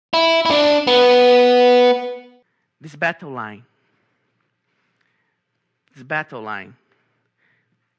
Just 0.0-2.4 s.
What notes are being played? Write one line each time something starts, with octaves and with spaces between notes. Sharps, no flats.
E4
E4
D4
B3